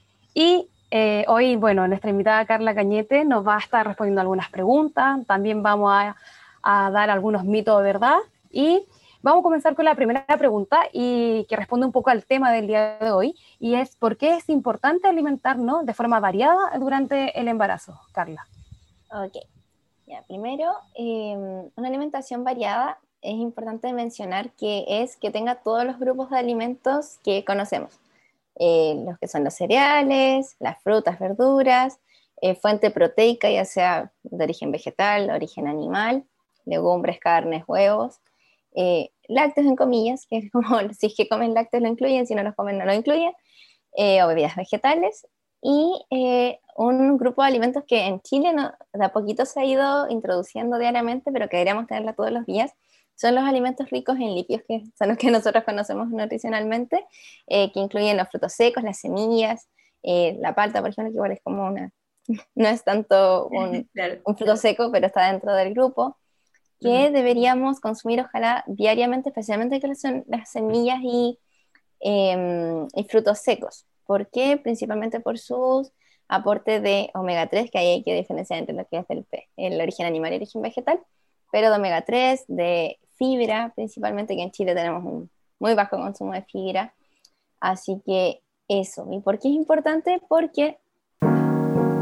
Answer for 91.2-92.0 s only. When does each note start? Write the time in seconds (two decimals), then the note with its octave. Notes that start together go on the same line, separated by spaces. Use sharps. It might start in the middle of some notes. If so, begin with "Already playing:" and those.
91.22 D#3 F#3 A#3 C#4
91.75 D#3 F#3 A#3 C#4